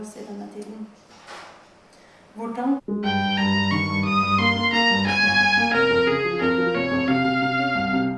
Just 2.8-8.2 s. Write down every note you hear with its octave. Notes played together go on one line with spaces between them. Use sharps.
G#3
G2 G5
G2
G2 A#5
G2
D#3 C#6
G2
G2 D#6
G2
A#3 C6
A#3
A#3 A#5
G2
G1 G#5
G1
G1
A#3
F1 A#4
F2
C#3 G#4
F3
F2 A#4
F3
F1 C#5
F2
C3 F5
C3
C3
C#4
C2
C3